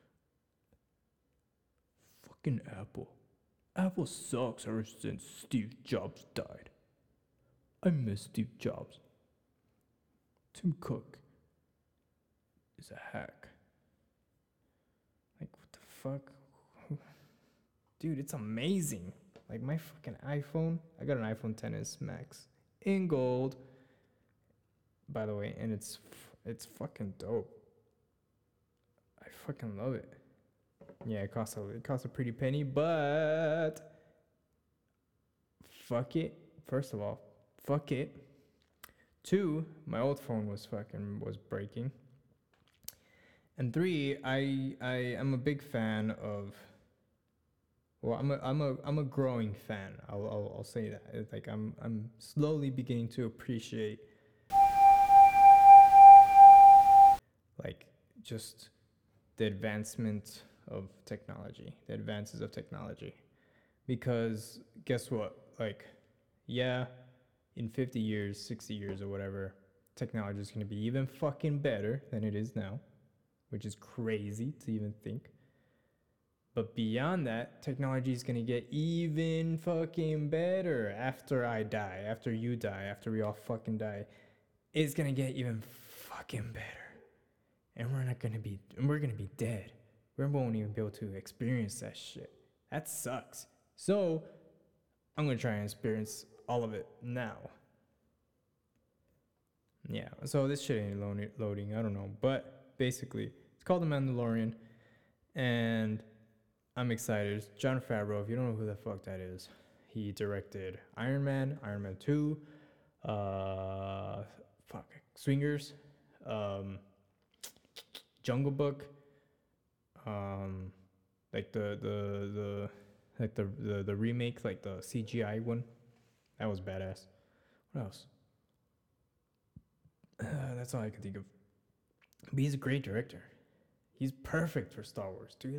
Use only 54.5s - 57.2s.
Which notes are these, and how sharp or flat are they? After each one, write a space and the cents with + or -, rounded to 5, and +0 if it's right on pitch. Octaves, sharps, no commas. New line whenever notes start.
G5 +15